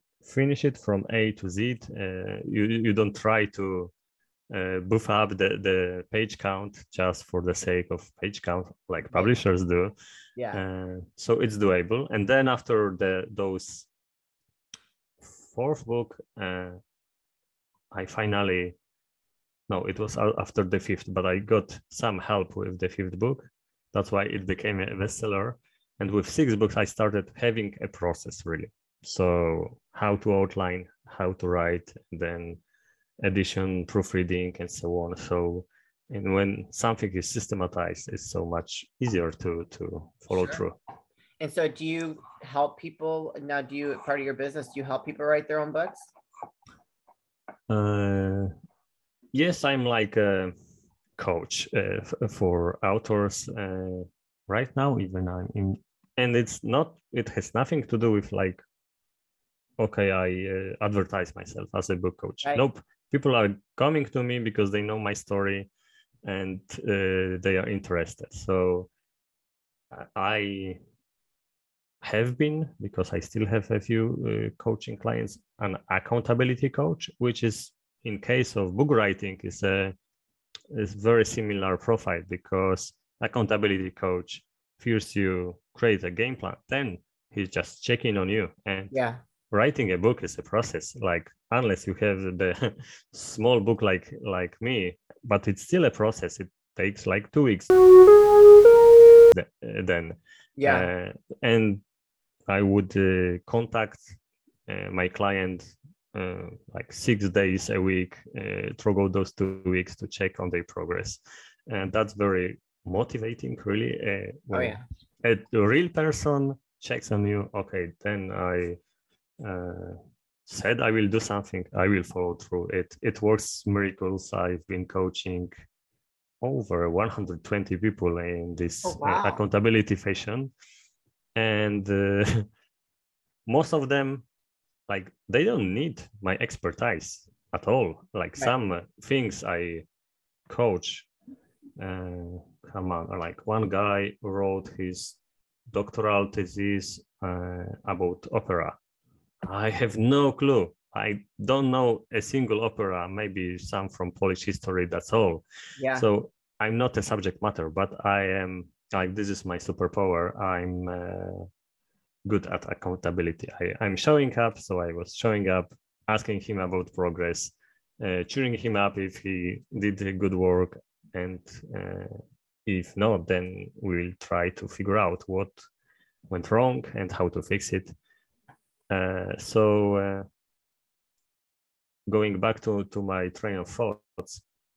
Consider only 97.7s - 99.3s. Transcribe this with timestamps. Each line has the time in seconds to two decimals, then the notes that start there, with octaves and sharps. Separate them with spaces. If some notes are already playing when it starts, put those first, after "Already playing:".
Already playing: F#4
98.07 G#4
98.65 A#4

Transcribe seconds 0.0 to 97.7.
finish it from A to Z. Uh, you you don't try to uh, buff up the, the page count just for the sake of page count like publishers do. Yeah. Uh, so it's doable. And then after the those fourth book, uh, I finally no, it was after the fifth, but I got some help with the fifth book. That's why it became a bestseller. And with six books, I started having a process really. So how to outline, how to write, then edition, proofreading, and so on. So and when something is systematized, it's so much easier to to follow Sure. through. And so, do you help people now? Do you part of your business? Do you help people write their own books? Uh, yes, I'm like a coach uh, f- for authors uh, right now. Even I'm in, and it's not. It has nothing to do with like, okay, I uh, advertise myself as a book coach. Right. Nope. People are coming to me because they know my story, and uh, they are interested. So I have been because I still have a few uh, coaching clients an accountability coach, which is in case of book writing is a is very similar profile because accountability coach first you create a game plan, then he's just checking on you and Yeah. writing a book is a process like unless you have the small book like like me but it's still a process it takes like two weeks